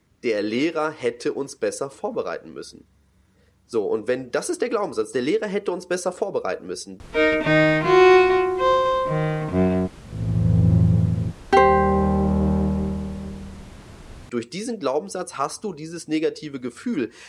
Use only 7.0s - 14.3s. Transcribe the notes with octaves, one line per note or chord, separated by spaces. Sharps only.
D#4 A#4
D#3 D#4
F4 F#4
C5
D#3
F#2
B1 F2 A2 E3
D#2 G3 G4 C5